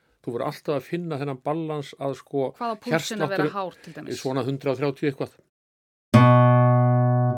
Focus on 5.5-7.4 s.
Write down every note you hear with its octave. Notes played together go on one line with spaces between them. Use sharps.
B2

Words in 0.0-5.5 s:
Þú verður alltaf að finna þennan ballans að sko... Hvaða púlsin að vera hár til dæmis? Svona 130 eitthvað.